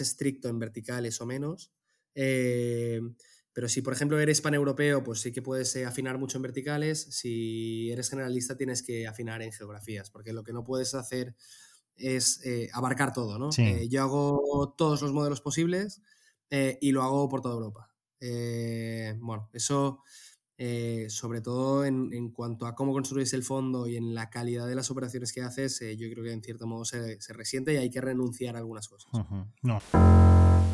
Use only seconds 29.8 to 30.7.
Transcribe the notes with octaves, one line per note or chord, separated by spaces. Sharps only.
F1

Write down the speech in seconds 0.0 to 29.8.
estricto en verticales o menos. Pero si, por ejemplo, eres paneuropeo, pues sí que puedes eh, afinar mucho en verticales. Si eres generalista, tienes que afinar en geografías, porque lo que no puedes hacer es eh, abarcar todo, ¿no? Eh, yo hago todos los modelos posibles y lo hago por toda Europa. Bueno, eso eh, sobre todo en, cuanto a cómo construyes el fondo y en la calidad de las operaciones que haces, eh, yo creo que en cierto modo se, resiente y hay que renunciar a algunas cosas. No,